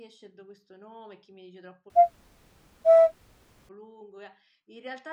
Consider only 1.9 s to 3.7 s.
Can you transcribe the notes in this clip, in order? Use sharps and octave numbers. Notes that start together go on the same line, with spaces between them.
F5
E5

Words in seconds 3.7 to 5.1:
lungo? Eh. In realtà